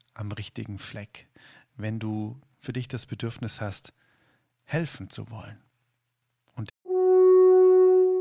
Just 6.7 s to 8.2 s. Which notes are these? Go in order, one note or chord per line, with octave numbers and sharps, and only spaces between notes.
F#4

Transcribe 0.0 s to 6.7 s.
am richtigen Fleck, wenn du für dich das Bedürfnis hast, helfen zu wollen und